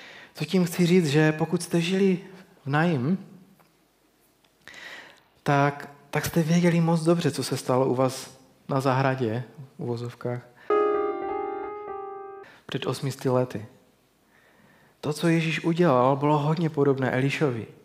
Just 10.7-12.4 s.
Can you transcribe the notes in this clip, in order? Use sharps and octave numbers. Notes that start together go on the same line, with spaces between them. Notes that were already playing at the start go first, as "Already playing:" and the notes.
Already playing: D4 D#4 F4 G4 G#4
G4
G4
G#4
G#4
G4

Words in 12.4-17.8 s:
před 800 lety. To, co Ježíš udělal, bylo hodně podobné Elišovi.